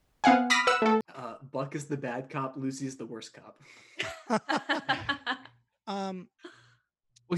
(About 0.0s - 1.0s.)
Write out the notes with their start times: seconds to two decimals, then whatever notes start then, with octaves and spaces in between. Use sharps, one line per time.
0.24 B3 C4 F5 F#5 G#5
0.50 B5 D6 D#6 F6 A#6 B6
0.67 B4 F#5 E6
0.82 A3 A4